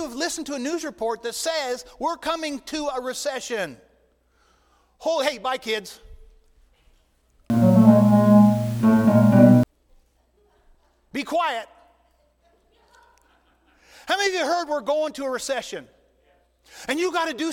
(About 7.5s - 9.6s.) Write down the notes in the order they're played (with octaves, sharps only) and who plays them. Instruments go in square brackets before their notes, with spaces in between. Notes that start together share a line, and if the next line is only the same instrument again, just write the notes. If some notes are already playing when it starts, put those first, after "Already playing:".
Already playing: [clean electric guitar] A#2
[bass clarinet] F#3
A3
G#3
G#3
[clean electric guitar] A2 [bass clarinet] A3
[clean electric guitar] A#2 [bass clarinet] G#3
[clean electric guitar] B1 B2 [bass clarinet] G3